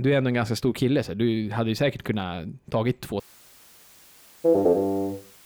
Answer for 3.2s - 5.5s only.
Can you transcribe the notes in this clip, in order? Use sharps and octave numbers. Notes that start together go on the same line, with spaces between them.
E3
G2
F2
G2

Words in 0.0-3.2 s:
Du är ändå en ganska stor kille, så du hade ju säkert kunnat tagit två,